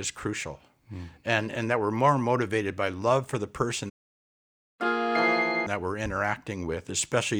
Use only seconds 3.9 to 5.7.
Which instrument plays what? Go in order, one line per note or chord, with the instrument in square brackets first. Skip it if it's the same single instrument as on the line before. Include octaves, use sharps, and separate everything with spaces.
[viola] A#3 G#4 [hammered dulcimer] F4 F5
[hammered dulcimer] E3 F3 [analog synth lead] C7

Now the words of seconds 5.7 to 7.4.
that we're interacting with, especially